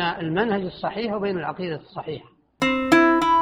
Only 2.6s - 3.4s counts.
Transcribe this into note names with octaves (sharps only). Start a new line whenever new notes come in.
C4
E4
E4